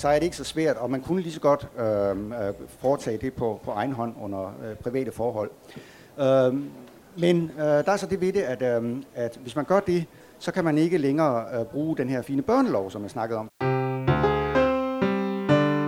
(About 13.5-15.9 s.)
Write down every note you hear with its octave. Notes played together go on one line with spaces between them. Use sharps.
C3 G4
D2
G#4
C4 C5
G3
D3 D5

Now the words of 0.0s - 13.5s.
så er det ikke så svært, og man kunne lige så godt øh, øh foretage det på, på egen hånd under øh, private forhold. Øh, men øh, der er så det ved det, at, øh, at hvis man gør det, så kan man ikke længere øh, bruge den her fine børnelov, som jeg snakkede om